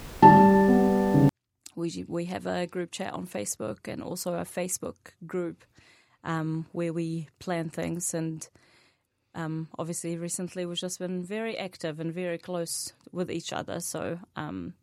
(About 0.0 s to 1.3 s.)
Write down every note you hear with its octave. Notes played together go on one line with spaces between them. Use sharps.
G3 A5
B3
C#3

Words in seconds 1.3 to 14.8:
we we have a group chat on Facebook and also a Facebook group um, where we plan things. And um, obviously, recently we've just been very active and very close with each other. So, um,